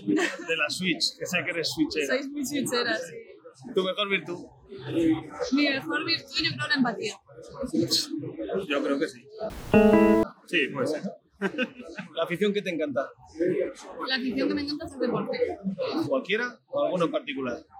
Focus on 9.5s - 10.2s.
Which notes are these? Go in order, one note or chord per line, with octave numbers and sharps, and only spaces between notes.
G#3 A3
E4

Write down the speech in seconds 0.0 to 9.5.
De la Switch, que sé que eres switchera. Sois muy switcheras, sí. ¿Tu mejor virtud? Mi mejor virtud, yo creo, la empatía. Yo creo que sí.